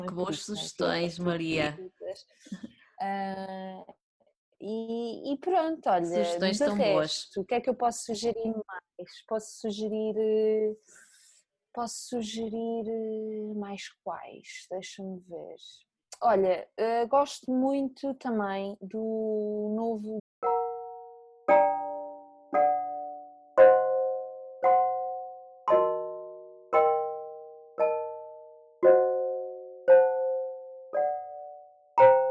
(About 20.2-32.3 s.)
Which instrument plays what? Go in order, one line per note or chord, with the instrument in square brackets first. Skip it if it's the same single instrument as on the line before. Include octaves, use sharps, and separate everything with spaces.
[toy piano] A#4 F#5 A#5
D4 A4 D5 G5 A#5
D4 A4 D5 F#5
C5 D#5 F#5 C6
C5 F#5 C6
F#4 A#4 D#5 A5 C6
A#4 D#5 G5 C6
A#4 D#5 A5
F#4 C5 D#5 F#5
C5 F#5 A5
A4 D5 F#5
C5 G5 A#5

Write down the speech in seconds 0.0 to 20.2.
que boas sugestões, Maria. Uh, e, e, pronto, olha, sugestões tão resto, boas. O que é que eu posso sugerir mais? Posso sugerir. Eh, posso sugerir eh, mais quais? Deixa-me ver. Olha, uh, gosto muito também do novo